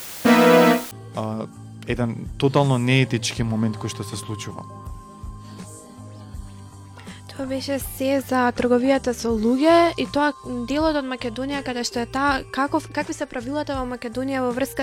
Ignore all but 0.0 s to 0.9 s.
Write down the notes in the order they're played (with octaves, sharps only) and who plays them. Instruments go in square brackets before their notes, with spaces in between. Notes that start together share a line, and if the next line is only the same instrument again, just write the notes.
[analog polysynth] F3 A#3 B3 D#4 B4 E5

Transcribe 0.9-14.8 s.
а, еден тотално неетички момент кој што се случува. Тоа беше се за трговијата со луѓе и тоа делот од Македонија каде што е таа каков какви се правилата во Македонија во врска